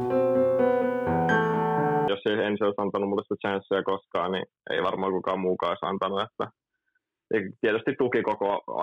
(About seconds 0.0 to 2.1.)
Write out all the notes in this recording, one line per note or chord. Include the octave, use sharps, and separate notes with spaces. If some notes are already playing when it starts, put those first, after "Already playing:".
Already playing: B2
C4
C4
B3
B3
E2
A3 G6
A3
D3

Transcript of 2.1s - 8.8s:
jos ei ensin olisi antanut mulle sitä chanceja koskaan, niin ei varmaan kukaan muukaan olisi antanut. Että tietysti tuki koko